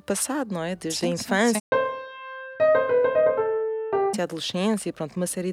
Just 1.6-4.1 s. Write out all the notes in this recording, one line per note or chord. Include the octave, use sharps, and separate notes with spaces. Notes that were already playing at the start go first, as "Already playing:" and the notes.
C5
D#5
C5
B4
C5
D#5
C5
A4
G4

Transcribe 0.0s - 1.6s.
passado, não é? Desde sim, a infância,